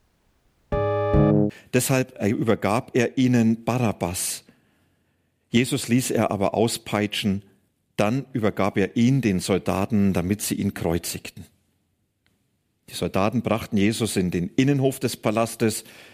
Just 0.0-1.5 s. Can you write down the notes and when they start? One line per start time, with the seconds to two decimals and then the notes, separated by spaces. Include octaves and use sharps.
0.72 G#2 G#4 D5
1.14 G#2 D3 E3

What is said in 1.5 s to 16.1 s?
deshalb übergab er ihnen Barabbas. Jesus ließ er aber auspeitschen dann übergab er ihn den Soldaten, damit sie ihn kreuzigten. Die Soldaten brachten Jesus in den Innenhof des Palastes,